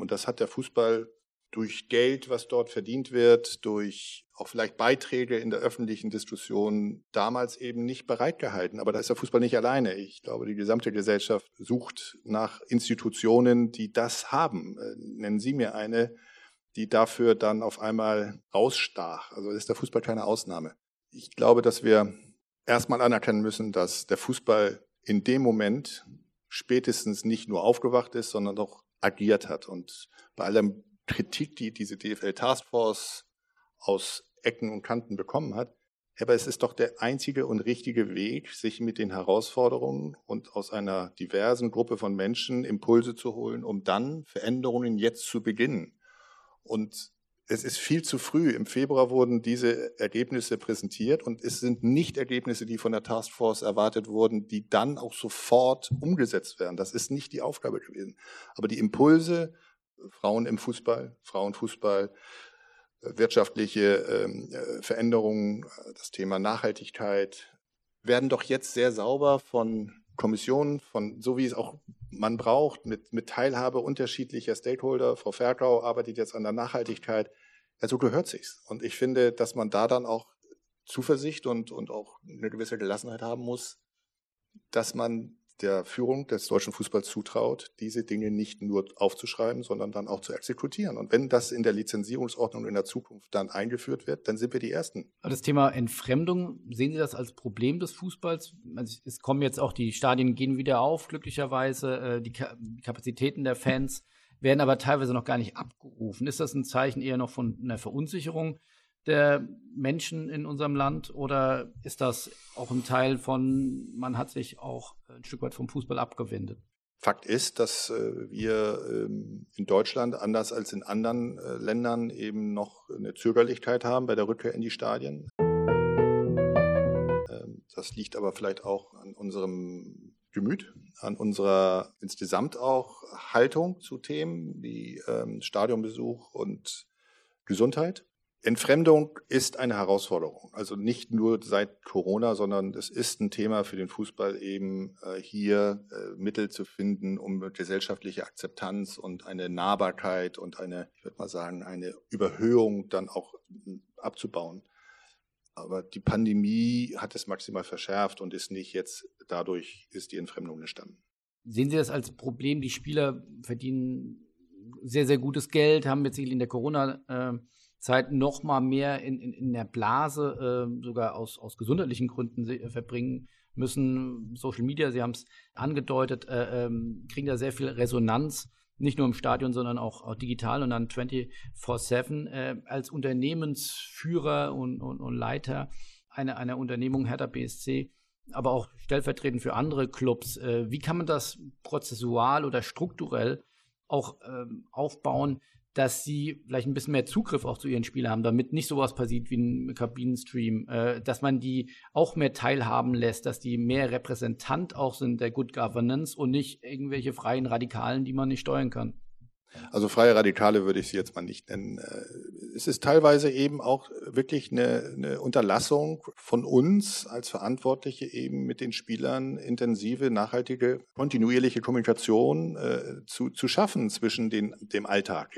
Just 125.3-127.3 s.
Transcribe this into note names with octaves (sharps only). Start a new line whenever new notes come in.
E2 A4
B2 A#4
B2 A4
E2
C#5
E2 D5
C#5
B2
B4
B4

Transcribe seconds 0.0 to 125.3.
Und das hat der Fußball durch Geld, was dort verdient wird, durch auch vielleicht Beiträge in der öffentlichen Diskussion damals eben nicht bereitgehalten. Aber da ist der Fußball nicht alleine. Ich glaube, die gesamte Gesellschaft sucht nach Institutionen, die das haben. Äh, nennen Sie mir eine, die dafür dann auf einmal rausstach. Also ist der Fußball keine Ausnahme. Ich glaube, dass wir erstmal anerkennen müssen, dass der Fußball in dem Moment spätestens nicht nur aufgewacht ist, sondern auch agiert hat. Und bei aller Kritik, die diese DFL Taskforce aus Ecken und Kanten bekommen hat, aber es ist doch der einzige und richtige Weg, sich mit den Herausforderungen und aus einer diversen Gruppe von Menschen Impulse zu holen, um dann Veränderungen jetzt zu beginnen. Und es ist viel zu früh. Im Februar wurden diese Ergebnisse präsentiert und es sind nicht Ergebnisse, die von der Taskforce erwartet wurden, die dann auch sofort umgesetzt werden. Das ist nicht die Aufgabe gewesen. Aber die Impulse, Frauen im Fußball, Frauenfußball, wirtschaftliche ähm, äh, Veränderungen, das Thema Nachhaltigkeit, werden doch jetzt sehr sauber von Kommission von, so wie es auch man braucht, mit, mit Teilhabe unterschiedlicher Stakeholder. Frau Ferkau arbeitet jetzt an der Nachhaltigkeit. Ja, so gehört sich's. Und ich finde, dass man da dann auch Zuversicht und, und auch eine gewisse Gelassenheit haben muss, dass man der Führung des deutschen Fußballs zutraut, diese Dinge nicht nur aufzuschreiben, sondern dann auch zu exekutieren. Und wenn das in der Lizenzierungsordnung in der Zukunft dann eingeführt wird, dann sind wir die Ersten. Das Thema Entfremdung, sehen Sie das als Problem des Fußballs? Also es kommen jetzt auch die Stadien gehen wieder auf, glücklicherweise. Äh, die Kapazitäten der Fans werden aber teilweise noch gar nicht abgerufen. Ist das ein Zeichen eher noch von einer Verunsicherung? Der Menschen in unserem Land oder ist das auch ein Teil von, man hat sich auch ein Stück weit vom Fußball abgewendet? Fakt ist, dass äh, wir ähm, in Deutschland anders als in anderen äh, Ländern eben noch eine Zögerlichkeit haben bei der Rückkehr in die Stadien.